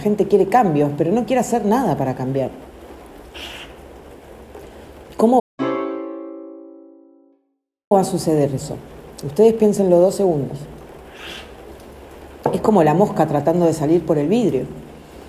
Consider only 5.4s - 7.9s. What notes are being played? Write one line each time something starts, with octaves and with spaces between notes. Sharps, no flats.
C#4 E4 G4 A4 C5 C#5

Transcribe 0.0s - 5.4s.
gente quiere cambios, pero no quiere hacer nada para cambiar. ¿Cómo